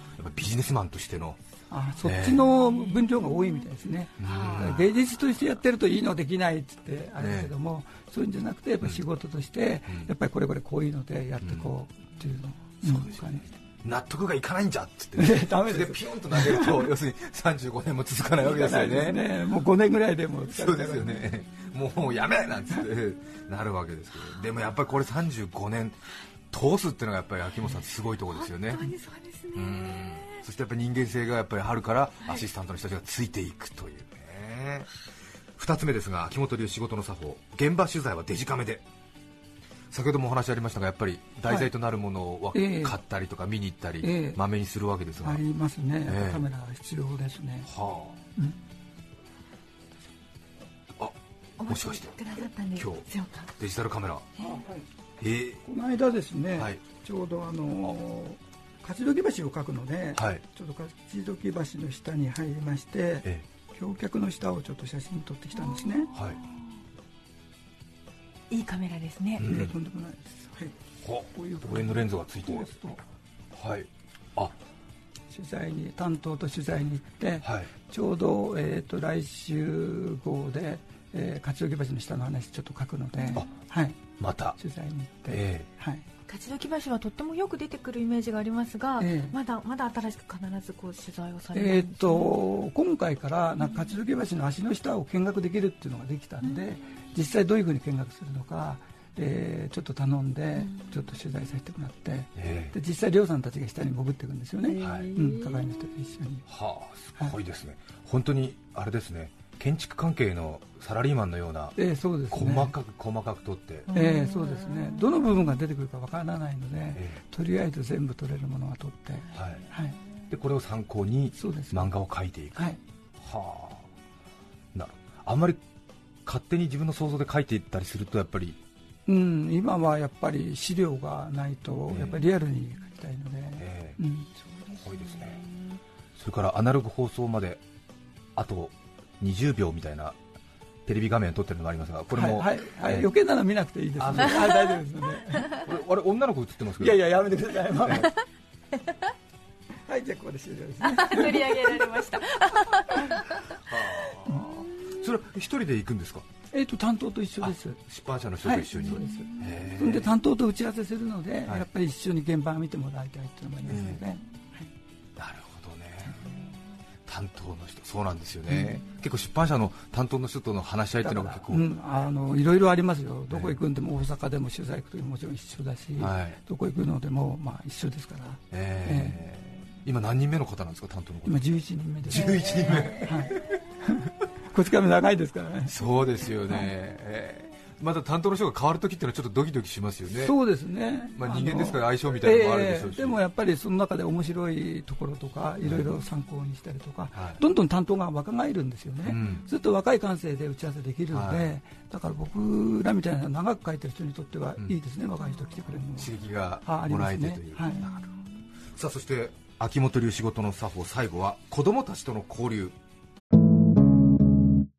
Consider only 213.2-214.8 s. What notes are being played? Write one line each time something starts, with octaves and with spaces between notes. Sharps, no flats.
G#2 E3 A3
D#2 C#3 G#3
D#2 C#3 G#3